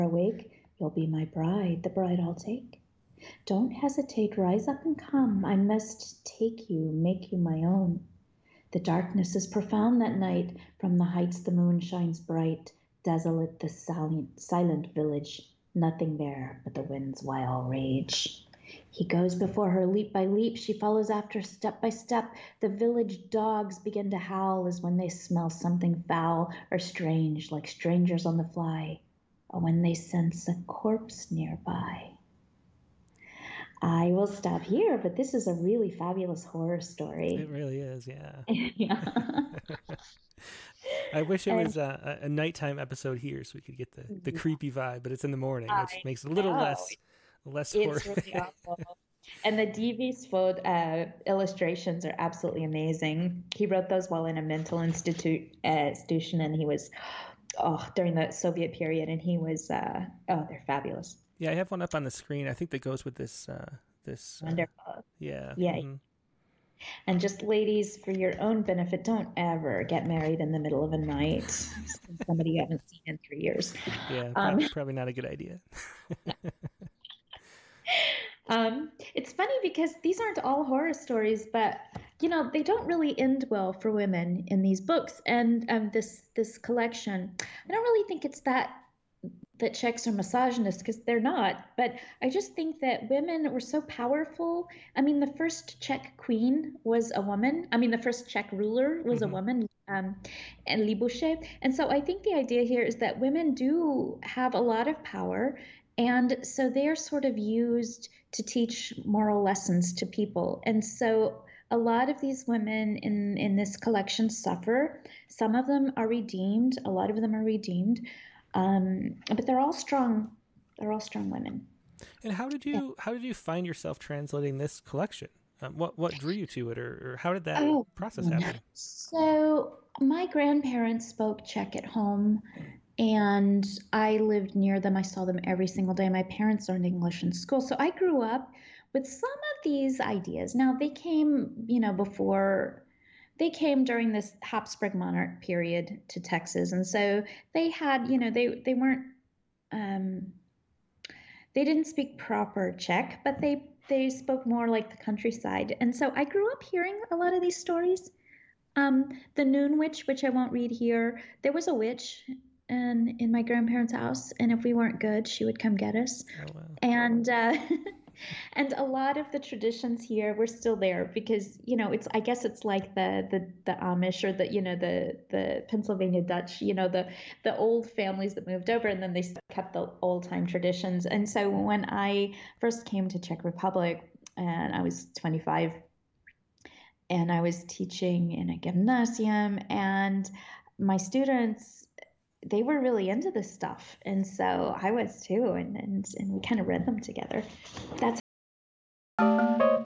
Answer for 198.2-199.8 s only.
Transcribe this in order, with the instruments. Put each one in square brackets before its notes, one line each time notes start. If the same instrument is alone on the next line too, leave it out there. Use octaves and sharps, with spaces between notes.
[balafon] A3 G4 [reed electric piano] D5 A5
[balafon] A#3
[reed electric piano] C5 C#5 D#5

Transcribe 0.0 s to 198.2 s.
awake, you'll be my bride, the bride I'll take. Don't hesitate, rise up and come. I must take you, make you my own. The darkness is profound that night. From the heights the moon shines bright. Desolate the silent, silent village. Nothing there but the wind's wild rage. He goes before her leap by leap. She follows after step by step. The village dogs begin to howl as when they smell something foul or strange, like strangers on the fly, or when they sense a corpse nearby. I will stop here, but this is a really fabulous horror story. It really is, yeah. yeah. I wish it was a, a, nighttime episode here so we could get the, the creepy vibe, but it's in the morning, which I makes it a little know. less less it's horror. really awful. And the Diviš Uh, illustrations are absolutely amazing. He wrote those while in a mental institute uh, institution, and he was oh during the Soviet period, and he was uh, oh they're fabulous. Yeah, I have one up on the screen. I think that goes with this. Uh, this. Uh, Wonderful. yeah. Yeah. Mm-hmm. And just ladies, for your own benefit, don't ever get married in the middle of a night. somebody you haven't seen in three years. Yeah, um, probably not a good idea. um, it's funny because these aren't all horror stories, but you know they don't really end well for women in these books and um, this this collection. I don't really think it's that that Czechs are misogynist because they're not. But I just think that women were so powerful. I mean, the first Czech queen was a woman. I mean, the first Czech ruler was mm-hmm. a woman, um, and Libuše. And so I think the idea here is that women do have a lot of power. And so they're sort of used to teach moral lessons to people. And so a lot of these women in, in this collection suffer. Some of them are redeemed, a lot of them are redeemed. Um, but they're all strong. They're all strong women. And how did you yeah. how did you find yourself translating this collection? Um, what what drew you to it, or, or how did that oh, process happen? So my grandparents spoke Czech at home, and I lived near them. I saw them every single day. My parents learned English in school, so I grew up with some of these ideas. Now they came, you know, before they came during this Habsburg monarch period to Texas, and so they had, you know, they they weren't, um, they didn't speak proper Czech, but they they spoke more like the countryside, and so I grew up hearing a lot of these stories. Um, the Noon Witch, which I won't read here, there was a witch in in my grandparents' house, and if we weren't good, she would come get us. Oh, wow. And uh, and a lot of the traditions here were still there because you know it's i guess it's like the the the amish or the you know the the pennsylvania dutch you know the the old families that moved over and then they kept the old time traditions. And so when i first came to czech republic and i was 25 and i was teaching in a gymnasium and my students they were really into this stuff and so i was too and and, and we kind of read them together. That's